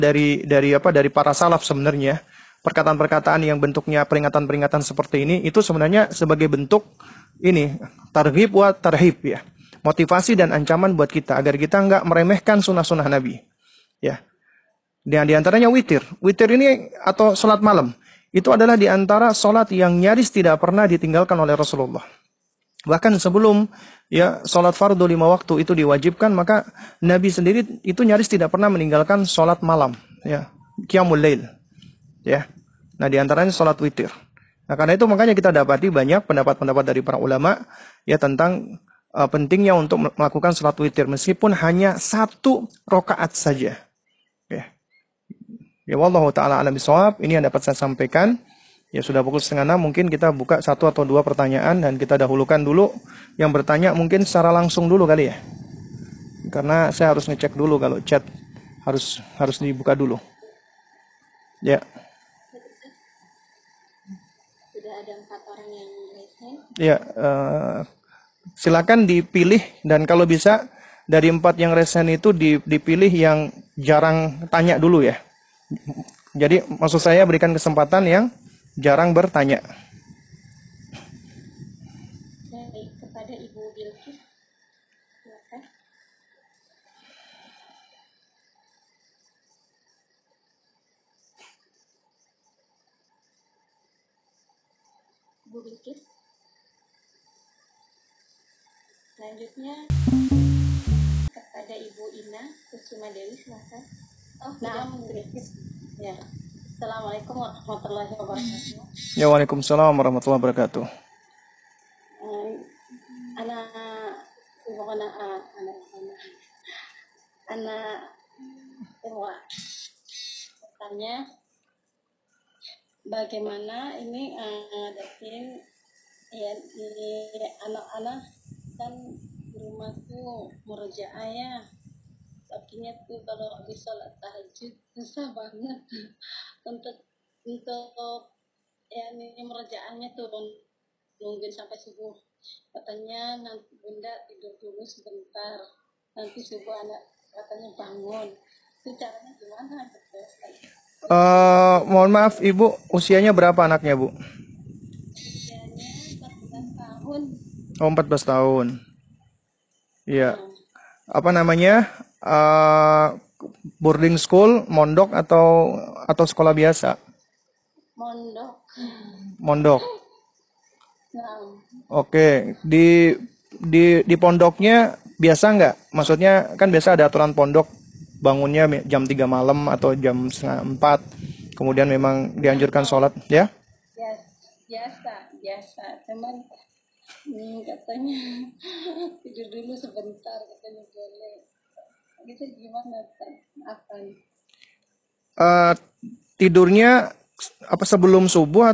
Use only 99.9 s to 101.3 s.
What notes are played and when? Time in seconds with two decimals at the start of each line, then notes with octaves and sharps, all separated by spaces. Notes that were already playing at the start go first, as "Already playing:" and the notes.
Already playing: E2 C#3
100.07 B3
100.12 C4
100.31 E2 C#3 C#4
100.87 D2 D3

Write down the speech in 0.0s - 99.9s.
dari dari apa dari para salaf sebenarnya perkataan-perkataan yang bentuknya peringatan-peringatan seperti ini itu sebenarnya sebagai bentuk ini targhib wa tarhib ya. Motivasi dan ancaman buat kita agar kita nggak meremehkan sunnah-sunnah Nabi. Ya. Dan di antaranya witir. Witir ini atau sholat malam. Itu adalah di antara sholat yang nyaris tidak pernah ditinggalkan oleh Rasulullah. Bahkan sebelum ya sholat fardu lima waktu itu diwajibkan, maka Nabi sendiri itu nyaris tidak pernah meninggalkan sholat malam. Ya, Qiyamul Lail. Ya. Nah, di antaranya sholat witir. Nah, karena itu makanya kita dapati banyak pendapat-pendapat dari para ulama ya tentang uh, pentingnya untuk melakukan sholat witir meskipun hanya satu rokaat saja. Ya. Ya Allah taala alam bisawab. Ini yang dapat saya sampaikan. Ya sudah pukul setengah enam, mungkin kita buka satu atau dua pertanyaan dan kita dahulukan dulu yang bertanya mungkin secara langsung dulu kali ya. Karena saya harus ngecek dulu kalau chat harus harus dibuka dulu. Ya. Ya, uh, silakan dipilih dan kalau bisa dari empat yang resen itu dipilih yang jarang tanya dulu ya. Jadi maksud saya berikan kesempatan yang jarang bertanya. Selanjutnya